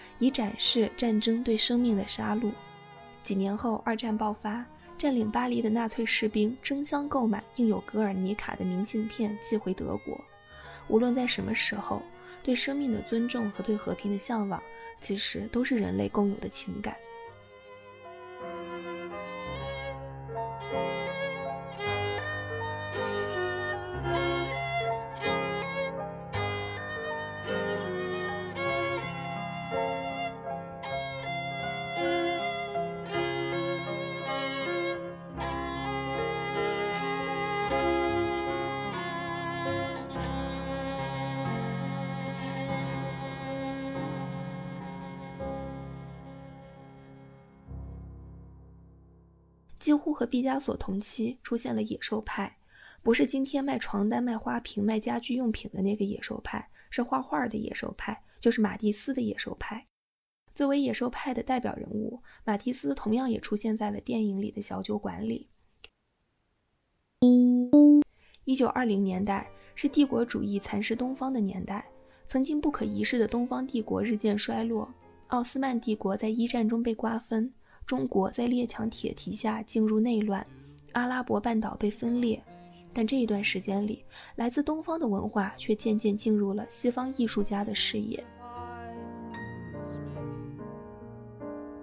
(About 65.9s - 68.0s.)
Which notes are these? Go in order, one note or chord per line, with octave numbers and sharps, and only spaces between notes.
B3
D4